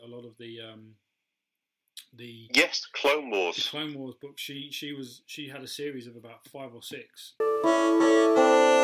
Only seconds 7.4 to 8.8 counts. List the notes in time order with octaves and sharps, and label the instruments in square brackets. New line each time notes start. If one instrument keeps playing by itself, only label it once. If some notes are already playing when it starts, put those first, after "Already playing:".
Already playing: [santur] A4 D5
[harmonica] C#4 [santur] E4
[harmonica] C#4 [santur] A4 D5
[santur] C4 [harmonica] D4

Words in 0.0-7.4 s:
a lot of the um, the Yes. Clone the Wars. Clone Wars book, she she was she had a series of about five or six.